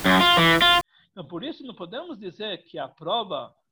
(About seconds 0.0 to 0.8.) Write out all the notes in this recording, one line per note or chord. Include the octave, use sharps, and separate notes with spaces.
F#2
F4
E3
F4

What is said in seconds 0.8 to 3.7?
Então por isso não podemos dizer que a prova